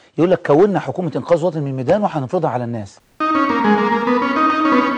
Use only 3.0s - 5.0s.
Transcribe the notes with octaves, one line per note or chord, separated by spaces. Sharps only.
D#4
C#4
A#3
G#3
A#3
A#3
B3
C#4
D#4
D#4
C#4
B3
C#4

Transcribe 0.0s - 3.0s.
يقول لك كونا حكومة إنقاذ وطني من الميدان وهنفرضها على الناس.